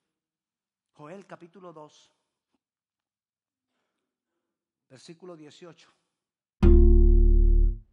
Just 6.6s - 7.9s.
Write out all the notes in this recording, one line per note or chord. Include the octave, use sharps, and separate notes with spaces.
D1 F4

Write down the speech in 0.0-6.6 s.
Joel capítulo 2, versículo 18.